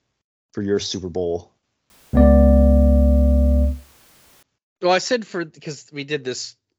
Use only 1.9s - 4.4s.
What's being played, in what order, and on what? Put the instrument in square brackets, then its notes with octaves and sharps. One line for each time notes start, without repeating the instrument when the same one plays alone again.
[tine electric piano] C#2 B3 D5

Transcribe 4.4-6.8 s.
Well, I said for because we did this